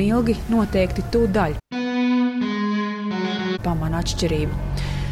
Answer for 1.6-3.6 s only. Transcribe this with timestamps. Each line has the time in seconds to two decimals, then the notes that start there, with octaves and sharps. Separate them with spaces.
1.72 B3
2.41 G#3
3.11 F#3
3.25 G#3
3.39 F#3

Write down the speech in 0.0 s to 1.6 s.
ilgi, noteikti tūdaļ